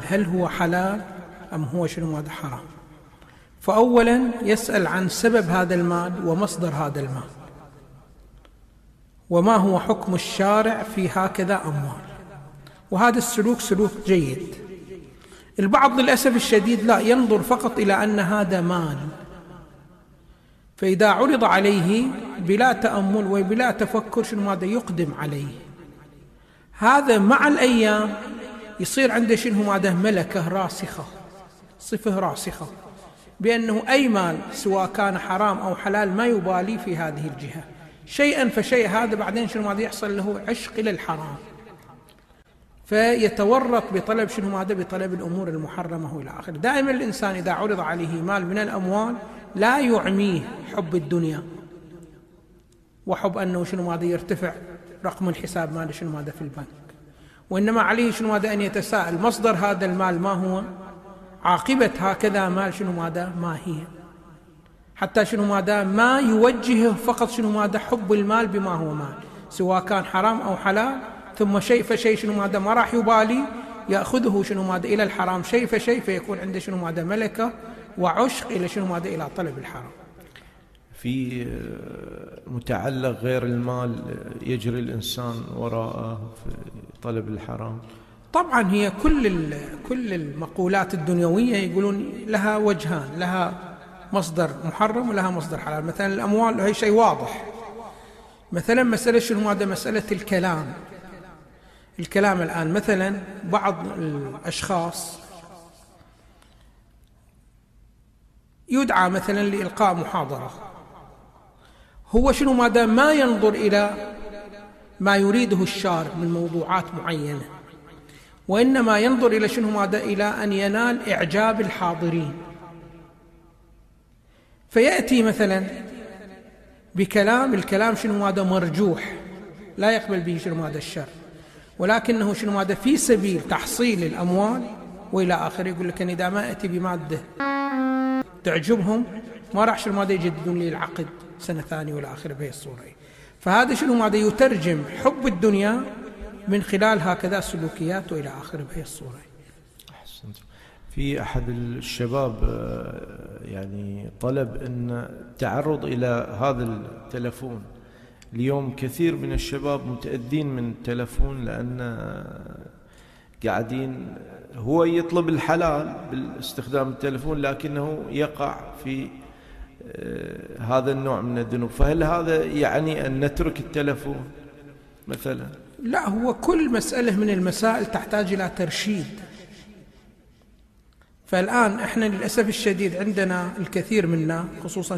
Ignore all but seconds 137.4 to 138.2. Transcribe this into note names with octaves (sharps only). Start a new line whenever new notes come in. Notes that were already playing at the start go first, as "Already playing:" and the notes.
Already playing: C#4
C4